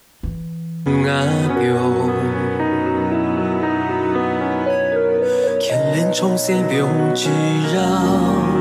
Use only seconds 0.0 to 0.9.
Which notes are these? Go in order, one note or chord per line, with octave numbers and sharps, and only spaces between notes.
E3